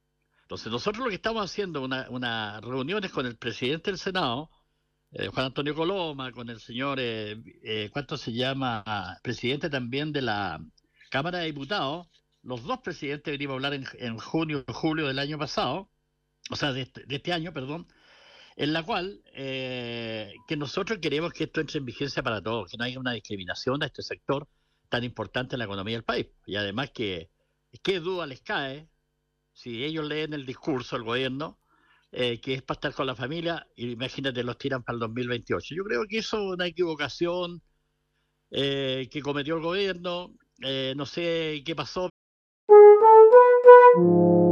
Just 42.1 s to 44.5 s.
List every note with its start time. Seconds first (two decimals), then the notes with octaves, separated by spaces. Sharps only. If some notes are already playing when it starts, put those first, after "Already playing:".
42.70 G#4
43.01 A4
43.32 B4
43.65 B4
43.96 G#2 F3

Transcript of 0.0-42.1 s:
Entonces, nosotros lo que estamos haciendo, unas una reuniones con el presidente del Senado, eh, Juan Antonio Coloma, con el señor, eh, eh, ¿cuánto se llama? Presidente también de la Cámara de Diputados. Los dos presidentes venimos a hablar en, en junio, julio del año pasado, o sea, de este, de este año, perdón, en la cual eh, que nosotros queremos que esto entre en vigencia para todos, que no haya una discriminación a este sector tan importante en la economía del país. Y además que, ¿qué duda les cae si ellos leen el discurso del gobierno eh, que es para estar con la familia, y imagínate, los tiran para el 2028. Yo creo que eso es una equivocación eh, que cometió el gobierno, eh, no sé qué pasó,